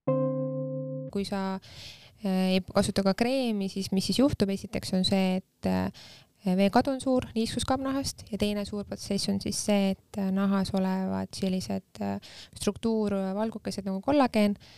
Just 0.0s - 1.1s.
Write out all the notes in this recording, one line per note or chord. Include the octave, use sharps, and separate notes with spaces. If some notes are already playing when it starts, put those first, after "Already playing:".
D3 C4 C5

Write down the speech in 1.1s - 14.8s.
kui sa äh, ei kasuta ka kreemi, siis mis siis juhtub, esiteks on see, et veekadu on suur, niiskus kaob nahast ja teine suur protsess on siis see, et nahas olevad sellised äh, struktuurvalgukesed nagu kollageen,